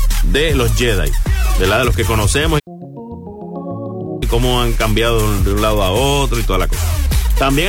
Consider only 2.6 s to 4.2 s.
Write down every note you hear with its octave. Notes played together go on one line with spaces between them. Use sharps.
F3
C#3
A#3
F2
G#3
F3
C#4
A2
F#3
D#3